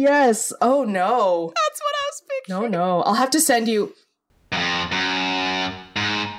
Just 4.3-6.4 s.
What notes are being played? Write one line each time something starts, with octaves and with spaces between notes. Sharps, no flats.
F#2
F2
F#2
G#2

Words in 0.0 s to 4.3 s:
Yes. Oh no. That's what I was picturing. no. No. I'll have to send you.